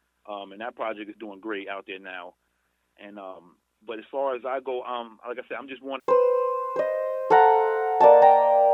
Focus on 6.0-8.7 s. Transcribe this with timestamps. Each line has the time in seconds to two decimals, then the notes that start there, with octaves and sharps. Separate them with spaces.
6.08 B4 C5
6.76 C5 D#5
7.30 A4 F5 F#5 A#5
8.00 A#3 D5 D#5 A5
8.22 G5 A#5